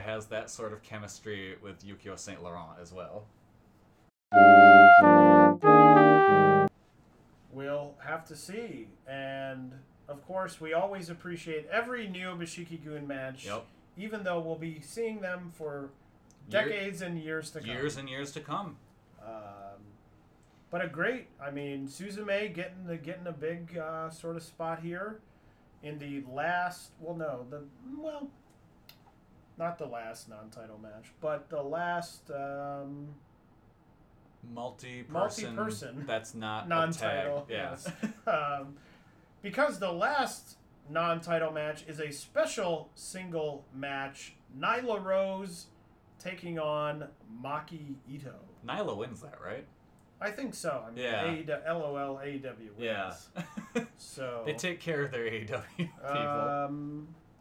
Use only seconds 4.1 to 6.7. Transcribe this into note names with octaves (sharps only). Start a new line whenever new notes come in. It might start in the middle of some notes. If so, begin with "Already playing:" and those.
G#2 G3 D4 F5
G2 F3 A#3 D4
D#3 A#3 D4 G#4
G4
G#2 D#3 G3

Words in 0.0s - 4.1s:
has that sort of chemistry with Yukio St. Laurent as well.